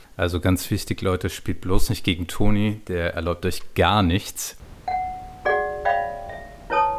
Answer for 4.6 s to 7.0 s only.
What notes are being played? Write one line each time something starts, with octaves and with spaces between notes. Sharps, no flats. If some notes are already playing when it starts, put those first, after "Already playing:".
F#5
F#4 G#4 D5 F#5
C#5 D5 E5 F5 G5 B5
E5
E4 B4 C#5 A5 D#6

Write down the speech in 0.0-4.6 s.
Also ganz wichtig, Leute, spielt bloß nicht gegen Toni, der erlaubt euch gar nichts.